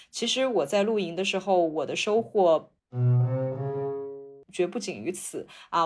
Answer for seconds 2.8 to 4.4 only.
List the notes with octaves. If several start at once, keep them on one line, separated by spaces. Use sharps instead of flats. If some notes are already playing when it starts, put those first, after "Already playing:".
B2
C3
C#3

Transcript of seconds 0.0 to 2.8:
其实我在露营的时候，我的收获。